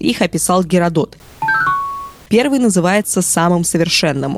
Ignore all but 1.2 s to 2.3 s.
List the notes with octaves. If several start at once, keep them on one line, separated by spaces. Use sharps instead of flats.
A5
G6
E6
F#6
C#6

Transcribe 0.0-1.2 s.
Их описал Геродот.